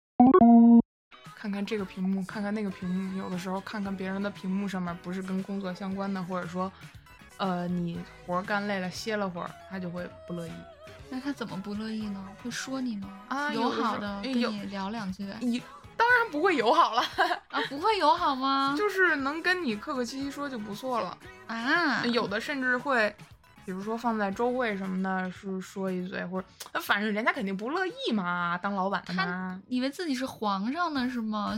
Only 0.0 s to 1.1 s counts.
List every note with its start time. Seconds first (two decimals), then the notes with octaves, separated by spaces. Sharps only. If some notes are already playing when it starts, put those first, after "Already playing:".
0.20 B3
0.27 C4
0.34 F#4
0.41 A#3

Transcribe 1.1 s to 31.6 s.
看看这个屏幕，看看那个屏幕，有的时候看看别人的屏幕上面不是跟工作相关的，或者说，呃，你活儿干累了歇了会儿，他就会不乐意。那他怎么不乐意呢？会说你吗？啊有的时候好的跟你聊两句你当然不会友好了，啊？不会友好吗？就是能跟你客客气气说就不错了。啊，有的甚至会，比如说放在周会什么的，是说一嘴，或者呃反正人家肯定不乐意嘛，当老板的嘛。以为自己是皇上呢是吗？